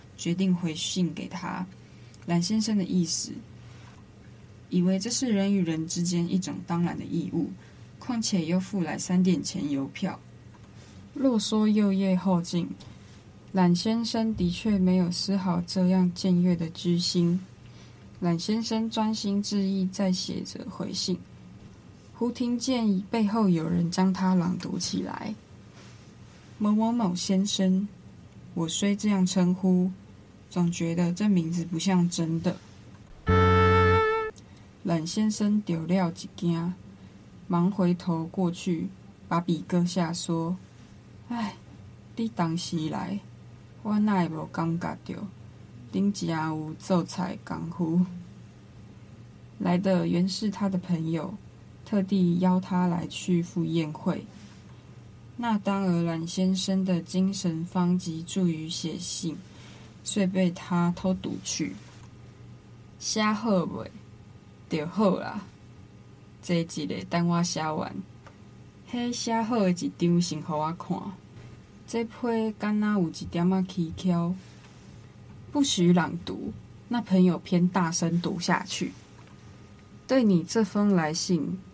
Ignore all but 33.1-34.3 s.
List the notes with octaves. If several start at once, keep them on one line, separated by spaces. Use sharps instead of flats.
F#2 A4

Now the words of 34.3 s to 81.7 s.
懒先生丢了一惊，忙回头过去，把笔搁下，说：“哎，你当时来，我哪会无感觉到，顶真有做菜功夫。来的原是他的朋友，特地邀他来去赴宴会。那当儿懒先生的精神方及助于写信。”遂被他偷读去，写好未？就好啦。这一个等我写完，迄写好的一张先互我看。这批敢若有一点仔蹊跷，不许朗读。那朋友偏大声读下去。对你这封来信，